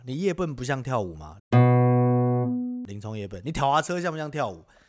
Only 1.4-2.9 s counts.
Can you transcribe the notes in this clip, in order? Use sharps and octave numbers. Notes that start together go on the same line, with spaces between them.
B2